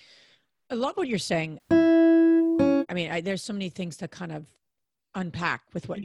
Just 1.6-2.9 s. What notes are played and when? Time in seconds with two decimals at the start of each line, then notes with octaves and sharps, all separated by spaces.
1.71 E4
2.59 C#4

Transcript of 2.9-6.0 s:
I mean, I, there's so many things to kind of unpack with what mm-hmm.